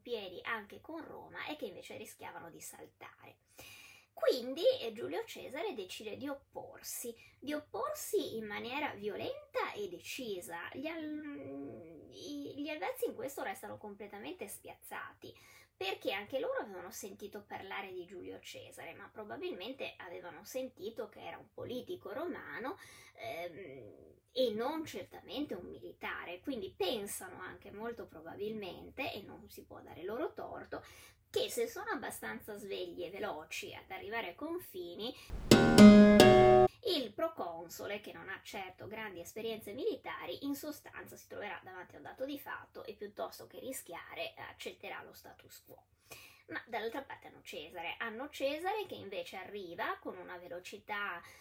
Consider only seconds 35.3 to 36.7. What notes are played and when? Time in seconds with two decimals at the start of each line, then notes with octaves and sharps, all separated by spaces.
35.51 D#2
35.78 G#3
36.20 B2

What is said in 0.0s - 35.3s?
piedi anche con Roma e che invece rischiavano di saltare. Quindi eh, Giulio Cesare decide di opporsi, di opporsi in maniera violenta e decisa. Gli, al- gli Elvezi in questo restano completamente spiazzati, perché anche loro avevano sentito parlare di Giulio Cesare, ma probabilmente avevano sentito che era un politico romano ehm, e non certamente un militare, quindi pensano anche molto probabilmente, e non si può dare loro torto, che se sono abbastanza svegli e veloci ad arrivare ai confini,